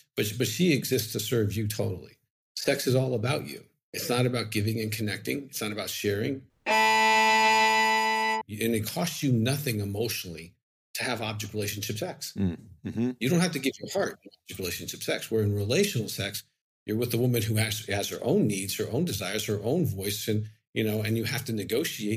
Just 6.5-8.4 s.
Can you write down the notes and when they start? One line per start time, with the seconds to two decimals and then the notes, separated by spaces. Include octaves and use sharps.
6.67 A3 B5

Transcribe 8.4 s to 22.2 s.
And it costs you nothing emotionally to have object relationship sex. Mm, mm-hmm. You don't have to give your heart object relationship sex. Where in relational sex, you're with the woman who has, has her own needs, her own desires, her own voice, and you know, and you have to negotiate.